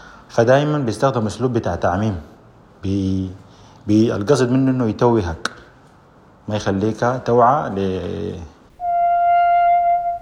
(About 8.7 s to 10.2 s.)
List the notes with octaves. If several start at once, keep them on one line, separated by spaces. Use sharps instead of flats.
F5